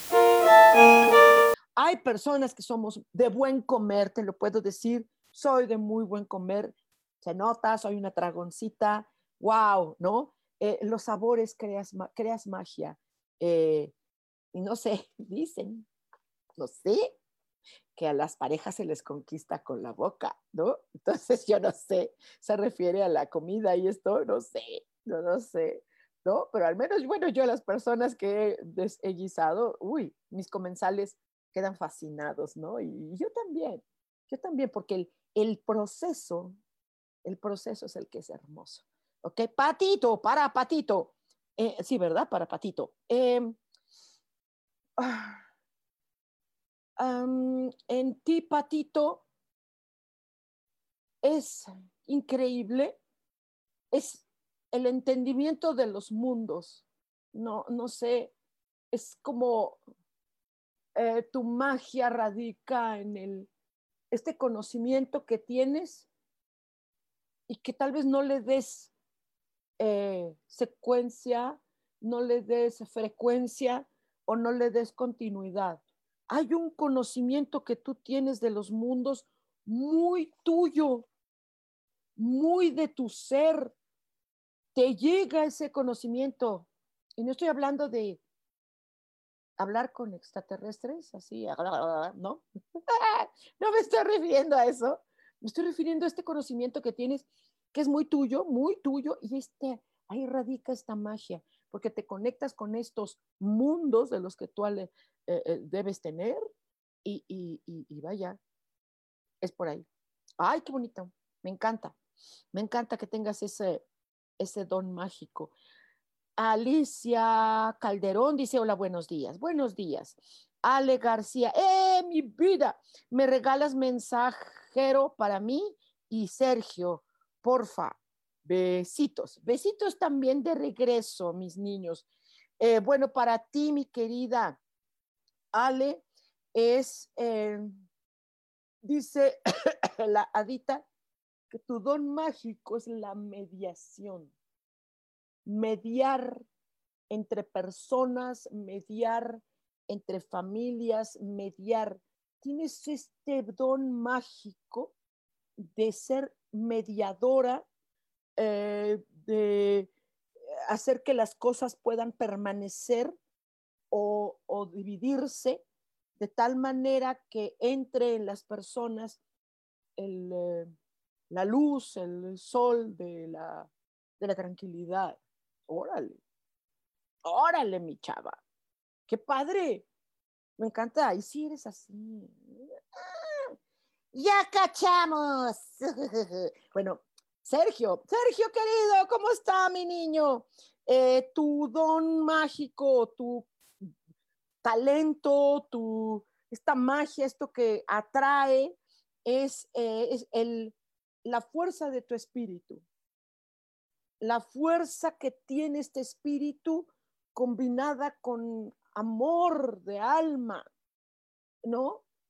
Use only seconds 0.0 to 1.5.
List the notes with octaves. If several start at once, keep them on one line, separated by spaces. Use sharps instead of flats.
F4 A#4
E5 A5
A#3 G#5
A#4 D5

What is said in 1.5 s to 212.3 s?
Hay personas que somos de buen comer, te lo puedo decir. Soy de muy buen comer. Se nota, soy una dragoncita wow, ¿no? Eh, los sabores creas, creas magia. Eh, y no sé, dicen, no sé, que a las parejas se les conquista con la boca, ¿no? Entonces yo no sé, se refiere a la comida y esto, no sé, no, no sé, ¿no? Pero al menos, bueno, yo las personas que he guisado, uy, mis comensales quedan fascinados, ¿no? Y, yo también, yo también, porque el proceso, el proceso es el que es hermoso. ¿Ok? Patito, para Patito. Eh, sí, ¿verdad? Para Patito. Em, en ti, Patito, es increíble. Es el entendimiento de los mundos. No, no sé, es como eh, tu magia radica en el, este conocimiento que tienes y que tal vez no le des eh, secuencia, no le des frecuencia o no le des continuidad. Hay un conocimiento que tú tienes de los mundos muy tuyo, muy de tu ser. Te llega ese conocimiento. Y no estoy hablando de hablar con extraterrestres, así, ¿no? no me estoy refiriendo a eso. Me estoy refiriendo a este conocimiento que tienes que es muy tuyo, muy tuyo, y este, ahí radica esta magia, porque te conectas con estos mundos de los que tú eh, eh, debes tener, y, y, vaya, es por ahí. Ay, qué bonito, me encanta, me encanta que tengas ese, ese don mágico. Alicia Calderón dice, hola, buenos días, buenos días. Ale García, ¡eh, mi vida! ¿Me regalas mensajero para mí? Y Sergio, porfa, besitos, besitos también de regreso, mis niños. Eh, bueno, para ti, mi querida Ale, es, eh, dice la adita, que tu don mágico es la mediación. Mediar entre personas, mediar entre familias, mediar. Tienes este don mágico de ser mediadora, eh, de hacer que las cosas puedan permanecer o, dividirse de tal manera que entre en las personas eh, la luz, el sol de la, de la tranquilidad. Órale, órale, mi chava. Qué padre. Me encanta. Y si eres así. Ya cachamos. bueno, Sergio, Sergio querido, ¿cómo está mi niño? Eh, tu don mágico, tu talento, tu, esta magia, esto que atrae, es, eh, es el, la fuerza de tu espíritu. La fuerza que tiene este espíritu combinada con amor de alma, ¿no?